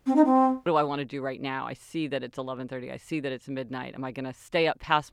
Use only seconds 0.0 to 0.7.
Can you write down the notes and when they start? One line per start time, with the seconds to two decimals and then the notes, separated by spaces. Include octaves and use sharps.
0.07 C4
0.16 D#4
0.25 C4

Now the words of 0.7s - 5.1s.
do I want to do right now? I see that it's 11:30. I see that it's midnight. Am I going to stay up past